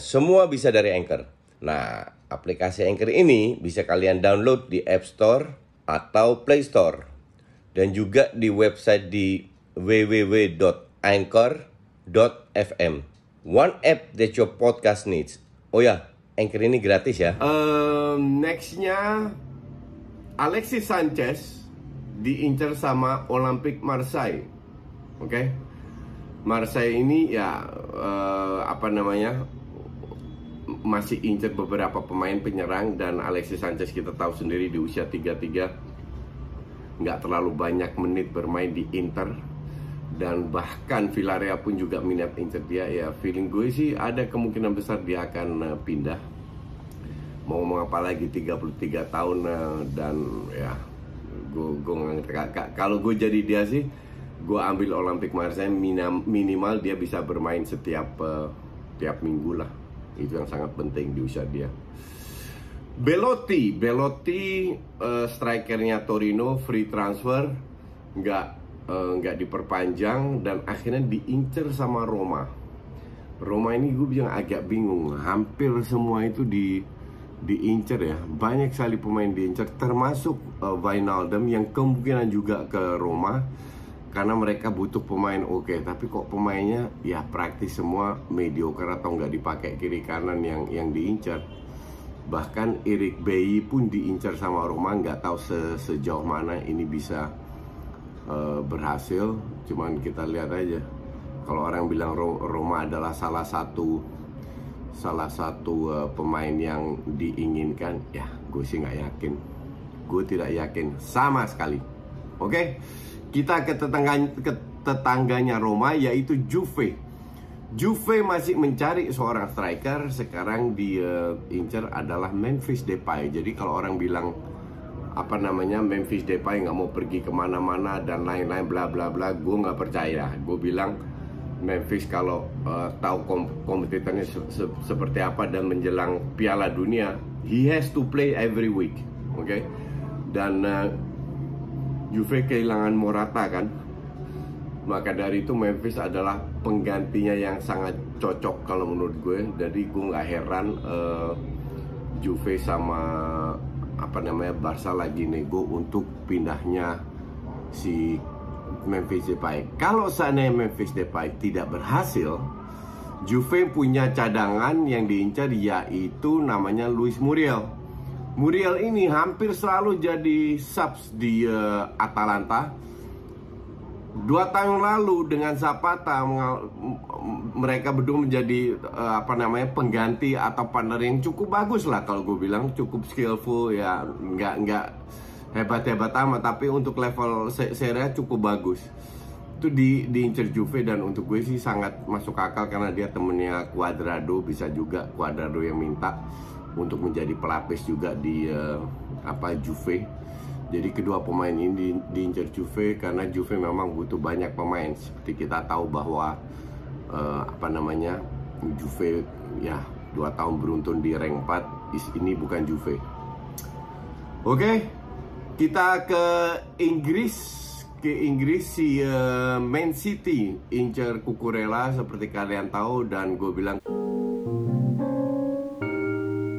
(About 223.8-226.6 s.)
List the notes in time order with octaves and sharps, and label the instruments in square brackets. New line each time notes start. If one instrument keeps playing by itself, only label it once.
[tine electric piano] G3 B3 G#4 A#4
A#2 F4
C3 G3 A#3 C4
C#4 D4 C5 C#5
A2 D#4 G4 F6 C#7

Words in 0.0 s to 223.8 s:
Semua bisa dari Anchor. Nah, aplikasi Anchor ini bisa kalian download di App Store atau Play Store. Dan juga di website di www anchor.fm. One app that your podcast needs. Oh ya, Anchor ini gratis ya. Um, nextnya Alexis Sanchez diincar sama Olympique Marseille. Oke. Okay? Marseille ini ya uh, apa namanya? masih incer beberapa pemain penyerang dan Alexis Sanchez kita tahu sendiri di usia 33 nggak terlalu banyak menit bermain di Inter dan bahkan Villarreal pun juga minat incer dia ya feeling gue sih ada kemungkinan besar dia akan uh, pindah. Mau ngomong apa lagi 33 tahun uh, dan ya gue gue kalau gue jadi dia sih gue ambil Olympic Marseille minimal dia bisa bermain setiap uh, tiap minggu lah. Itu yang sangat penting di usia dia. Belotti Belotti uh, strikernya Torino free transfer. Nggak nggak uh, diperpanjang dan akhirnya diincer sama Roma. Roma ini gue bilang agak bingung, hampir semua itu di diincer ya. Banyak sekali pemain diincer termasuk uh, Wijnaldum yang kemungkinan juga ke Roma karena mereka butuh pemain oke, okay. tapi kok pemainnya ya praktis semua mediocre atau nggak dipakai kiri kanan yang yang diincar. Bahkan Erik Bayi pun diincar sama Roma, nggak tahu se sejauh mana ini bisa uh, berhasil cuman kita lihat aja. Kalau orang bilang Roma adalah salah satu salah satu uh, pemain yang diinginkan ya gue sih nggak yakin. Gue tidak yakin sama sekali. Oke? Okay? kita ke tetangga ke tetangganya Roma yaitu Juve. Juve masih mencari seorang striker sekarang dia incer adalah Memphis Depay. Jadi kalau orang bilang apa namanya Memphis Depay nggak mau pergi ke mana-mana dan lain-lain bla bla bla gue nggak percaya. Gue bilang Memphis kalau uh, tahu kom kompetitornya se se seperti apa dan menjelang Piala Dunia he has to play every week oke? Okay? dan uh, Juve kehilangan Morata kan? Maka dari itu Memphis adalah penggantinya yang sangat cocok kalau menurut gue. Jadi gue nggak heran uh, Juve sama apa namanya Barca lagi nego untuk pindahnya si Memphis Depay. Kalau seandainya Memphis Depay tidak berhasil, Juve punya cadangan yang diincar yaitu namanya Luis Muriel. Muriel ini hampir selalu jadi subs di uh, Atalanta dua tahun lalu dengan Zapata mereka berdua menjadi uh, apa namanya pengganti atau partner yang cukup bagus lah kalau gue bilang. Cukup skillful ya nggak nggak hebat hebat amat tapi untuk level seri cukup bagus. Itu di diincer Juve dan untuk gue sih sangat masuk akal karena dia temennya Cuadrado bisa juga Cuadrado yang minta untuk menjadi pelapis juga di uh, apa Juve Jadi kedua pemain ini di, diincar Juve karena Juve memang butuh banyak pemain. Seperti kita tahu bahwa uh, apa namanya Juve ya dua tahun beruntun di rank 4 ini bukan Juve. Oke, kita ke Inggris ke Inggris si uh, Man City incer Kukurela seperti kalian tahu dan gue bilang